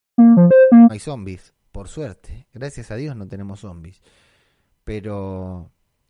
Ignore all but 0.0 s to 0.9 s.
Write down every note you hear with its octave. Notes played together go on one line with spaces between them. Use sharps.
A#3
F3
C5
A#3